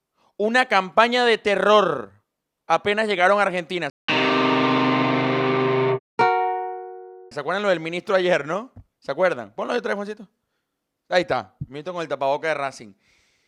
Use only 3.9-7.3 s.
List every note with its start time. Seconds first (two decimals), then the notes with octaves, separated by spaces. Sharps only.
4.09 C3 D#3
6.19 F#4 A#4